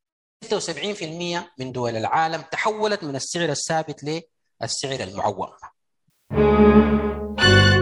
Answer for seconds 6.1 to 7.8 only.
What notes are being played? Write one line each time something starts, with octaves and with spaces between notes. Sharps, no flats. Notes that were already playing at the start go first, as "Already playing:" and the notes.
D2 G#3
G1 G2 F#4 C5 F#6 A6